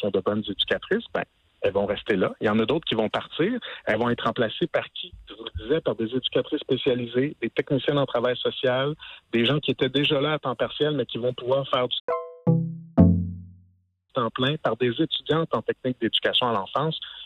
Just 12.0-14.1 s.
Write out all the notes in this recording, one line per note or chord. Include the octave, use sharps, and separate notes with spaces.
B4 E5 C6
C3 E3
F#2 F3 A3 B3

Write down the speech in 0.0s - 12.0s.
sont de bonnes éducatrices. Ben, elles vont rester là. Il y en a d'autres qui vont partir. Elles vont être remplacées par qui? Je vous le disais, par des éducatrices spécialisées, des techniciens en travail social, des gens qui étaient déjà là à temps partiel, mais qui vont pouvoir faire du